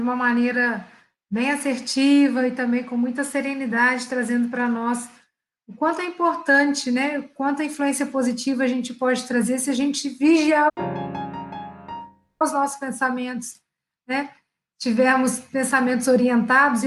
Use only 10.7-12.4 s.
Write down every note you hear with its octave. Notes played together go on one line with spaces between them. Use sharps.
F2 C#3 G3 C#4 F4 A#5
G#5
G#5
A#5
G#5
A#5